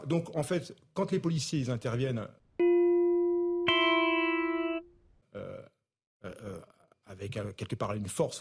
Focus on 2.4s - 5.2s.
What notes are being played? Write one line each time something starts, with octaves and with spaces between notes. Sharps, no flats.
F4
E4 C6